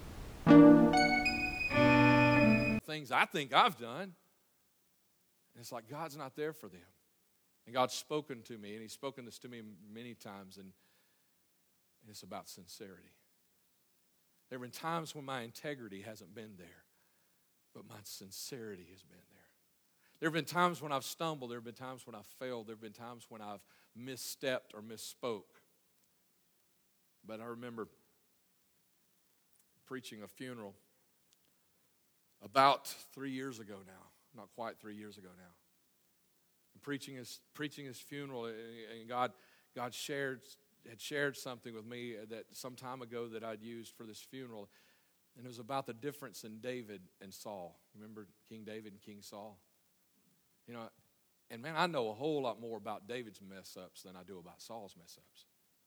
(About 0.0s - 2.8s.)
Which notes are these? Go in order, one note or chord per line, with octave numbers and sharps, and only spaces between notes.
E3 A#3 D4
F#5 C#7
D#7
B2 D4
A3